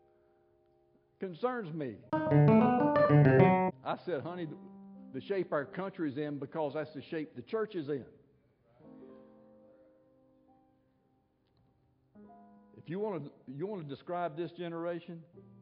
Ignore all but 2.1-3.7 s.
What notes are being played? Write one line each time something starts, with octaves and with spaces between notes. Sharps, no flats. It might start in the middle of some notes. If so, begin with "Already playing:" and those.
D#4
D3
A3
B3
D4
D5
D3
C3
F#3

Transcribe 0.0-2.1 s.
Concerns me.